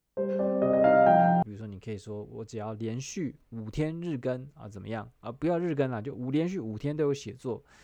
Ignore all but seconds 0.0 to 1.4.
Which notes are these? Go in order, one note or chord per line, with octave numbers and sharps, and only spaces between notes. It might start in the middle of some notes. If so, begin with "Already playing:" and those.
G3 C5
C4 D5
C3 D#5
D#5
D#4 F5
F3 G5